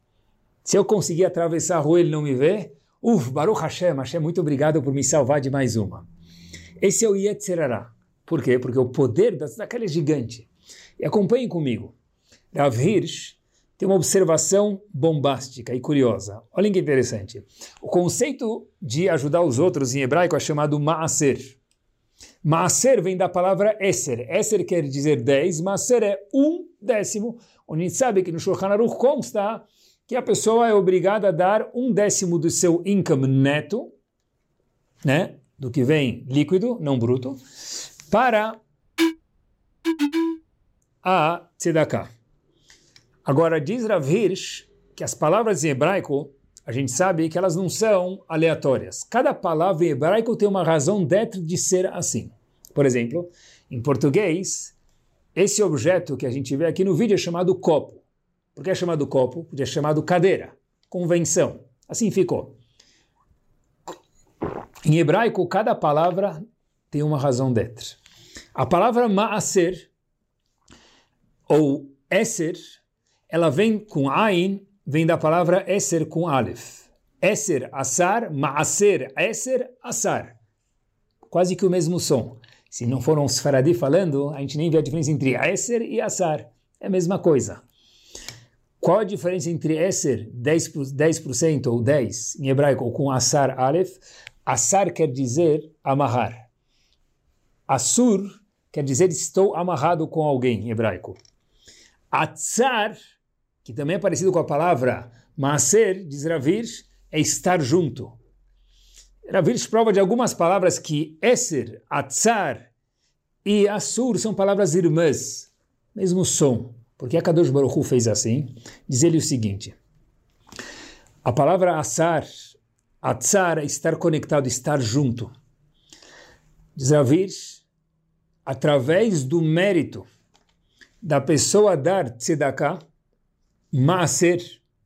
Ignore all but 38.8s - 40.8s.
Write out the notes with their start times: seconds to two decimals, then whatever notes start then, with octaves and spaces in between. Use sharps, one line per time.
38.99 E4
39.85 E4
39.99 D4
40.13 E4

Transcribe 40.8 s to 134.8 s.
a tzedakah. Agora, diz Rav Hirsch que as palavras em hebraico, a gente sabe que elas não são aleatórias. Cada palavra em hebraico tem uma razão dentro de ser assim. Por exemplo, em português, esse objeto que a gente vê aqui no vídeo é chamado copo. Por que é chamado copo? Porque é chamado cadeira, convenção. Assim ficou. Em hebraico, cada palavra tem uma razão dentro. A palavra maaser ou Esser, ela vem com Ain, vem da palavra Esser com Aleph. Esser, Assar, Maaser, Esser, Assar. Quase que o mesmo som. Se não foram os Faradi falando, a gente nem vê a diferença entre Esser e Assar. É a mesma coisa. Qual a diferença entre Esser, 10%, 10% ou 10% em hebraico, ou com Assar, Aleph? Assar quer dizer amarrar. Assur quer dizer estou amarrado com alguém em hebraico. Atzar, que também é parecido com a palavra Maaser, diz Ravish, é estar junto. Ravish prova de algumas palavras que Esser, Atzar e Assur são palavras irmãs, mesmo som. Porque a Kadosh Baruch Hu fez assim? Diz ele o seguinte, a palavra Assar, Atzar é estar conectado, estar junto. Diz Ravish, através do mérito da pessoa dar tzedakah, maaser,